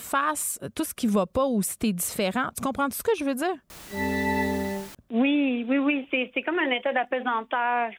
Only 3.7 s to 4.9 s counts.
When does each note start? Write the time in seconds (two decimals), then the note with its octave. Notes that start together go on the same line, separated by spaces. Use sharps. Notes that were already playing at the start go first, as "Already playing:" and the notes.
3.92 F2 G3 A5 B6